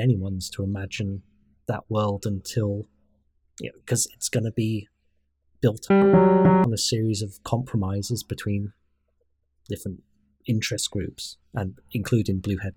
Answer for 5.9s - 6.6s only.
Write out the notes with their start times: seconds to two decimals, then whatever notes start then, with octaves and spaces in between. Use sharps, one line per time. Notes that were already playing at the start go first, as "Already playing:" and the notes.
Already playing: G3
6.02 G3
6.13 F#3
6.45 F#3